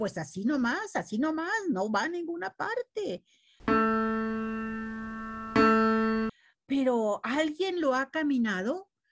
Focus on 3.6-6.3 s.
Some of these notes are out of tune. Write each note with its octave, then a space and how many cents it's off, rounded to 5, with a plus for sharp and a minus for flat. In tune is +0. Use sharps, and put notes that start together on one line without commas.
A3 +10
A3 +10